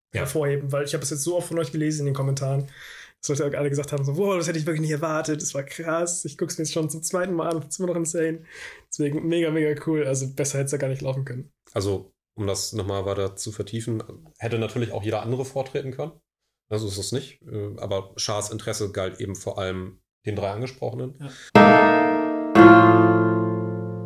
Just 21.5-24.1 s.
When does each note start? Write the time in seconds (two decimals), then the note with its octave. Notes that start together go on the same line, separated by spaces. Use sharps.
21.55 A#3 D#4 A4 E5
22.55 A2 F3 F4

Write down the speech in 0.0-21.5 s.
Ja. hervorheben, weil ich habe es jetzt so oft von euch gelesen in den Kommentaren, dass Leute alle gesagt haben, so, wow, das hätte ich wirklich nicht erwartet, das war krass, ich gucke es mir jetzt schon zum zweiten Mal an, das ist immer noch insane. Deswegen mega, mega cool, also besser hätte es ja gar nicht laufen können. Also, um das nochmal weiter zu vertiefen, hätte natürlich auch jeder andere vortreten können. Also ist es nicht. Äh, Aber Schars Interesse galt eben vor allem den drei Angesprochenen.